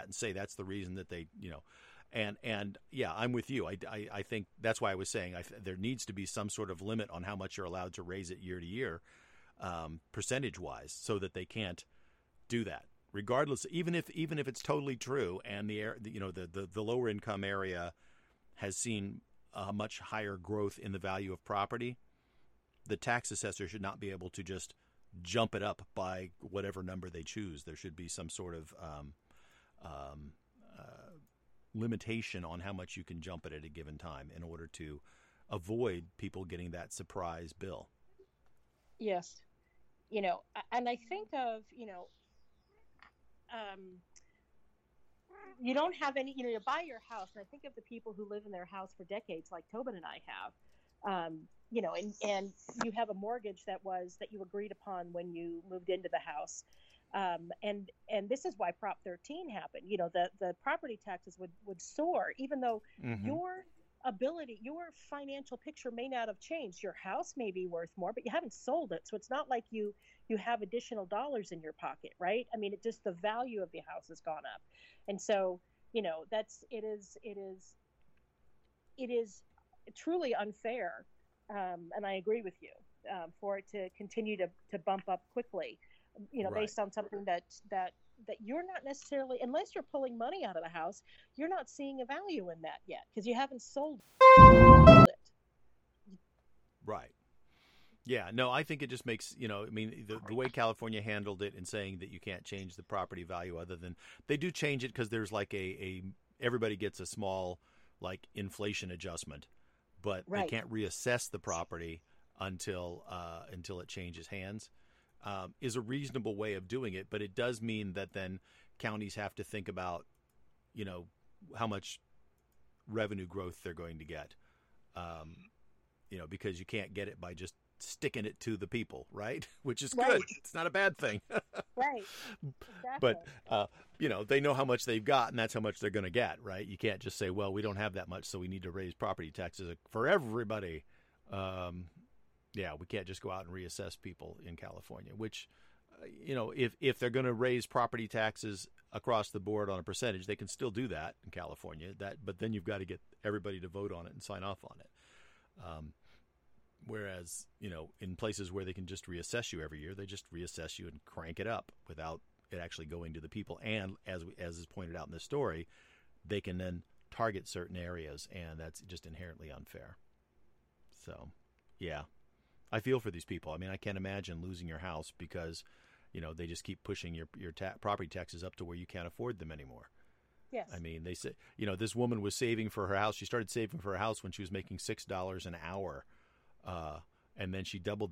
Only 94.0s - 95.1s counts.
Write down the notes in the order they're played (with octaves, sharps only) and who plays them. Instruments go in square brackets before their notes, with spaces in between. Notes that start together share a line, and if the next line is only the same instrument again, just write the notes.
[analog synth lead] C5
[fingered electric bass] G1 C2 F2
G#1 A#2
D#2
[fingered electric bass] A#2 C#3 G3 [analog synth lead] E5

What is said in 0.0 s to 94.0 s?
and say that's the reason that they you know and and yeah, I'm with you. I, I, I think that's why I was saying I, there needs to be some sort of limit on how much you're allowed to raise it year to year, um, percentage wise, so that they can't do that. Regardless, even if even if it's totally true, and the you know the, the, the lower income area has seen a much higher growth in the value of property, the tax assessor should not be able to just jump it up by whatever number they choose. There should be some sort of um, um, uh, limitation on how much you can jump it at a given time in order to avoid people getting that surprise bill. Yes. You know, and I think of, you know, um, you don't have any, you know, you buy your house, and I think of the people who live in their house for decades, like Tobin and I have. Um, you know, and, and you have a mortgage that was that you agreed upon when you moved into the house. Um, and and this is why Prop 13 happened. You know, the the property taxes would would soar, even though mm-hmm. your ability, your financial picture may not have changed. Your house may be worth more, but you haven't sold it, so it's not like you you have additional dollars in your pocket, right? I mean, it just the value of the house has gone up, and so you know that's it is it is it is truly unfair, um, and I agree with you um, for it to continue to to bump up quickly you know, right. based on something that that that you're not necessarily unless you're pulling money out of the house, you're not seeing a value in that yet because you haven't sold